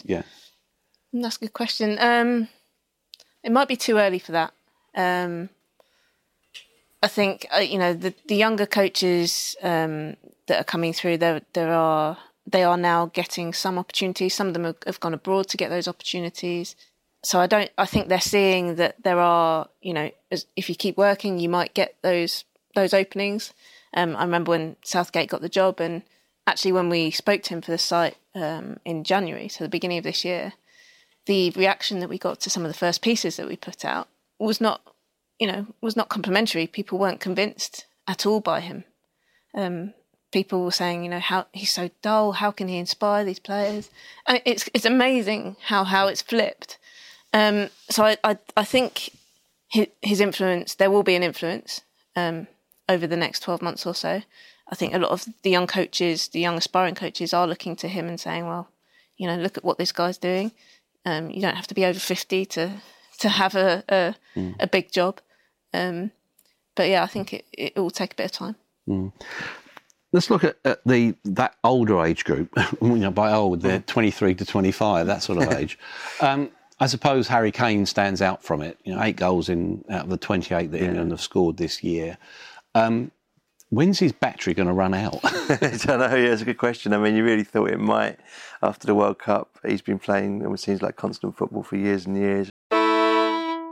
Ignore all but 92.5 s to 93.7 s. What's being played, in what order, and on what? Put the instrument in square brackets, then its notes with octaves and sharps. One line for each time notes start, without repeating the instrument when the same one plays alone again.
[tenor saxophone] A3 [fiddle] E4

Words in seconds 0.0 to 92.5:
Yeah, mm, that's a good question. Um, it might be too early for that. Um, I think uh, you know the the younger coaches um, that are coming through. There there are they are now getting some opportunities. Some of them have, gone abroad to get those opportunities. So I don't. I think they're seeing that there are, you know, as, if you keep working, you might get those those openings. Um, I remember when Southgate got the job, and actually when we spoke to him for the site um, in January, so the beginning of this year, the reaction that we got to some of the first pieces that we put out was not, you know, was not complimentary. People weren't convinced at all by him. Um, people were saying, you know, how he's so dull. How can he inspire these players? And it's it's amazing how how it's flipped. Um, so I, I, I think his, his influence there will be an influence um, over the next twelve months or so. I think a lot of the young coaches, the young aspiring coaches, are looking to him and saying, well, you know, look at what this guy's doing. Um, you don't have to be over fifty to to have a a, mm. a big job. Um, but yeah, I think it, it will take a bit of time. Mm. Let's look at, at, the that older age group. you know, by old, they're mm. 23 to 25, that sort of age. Um, I suppose Harry Kane stands out from it. You know, eight goals in out of the 28 that yeah. England have scored this year. Um, when's his battery going to run out? I don't know. Yeah, it's a good question. I mean, you really thought it might after the World Cup. He's been playing, it seems like constant football for years and years.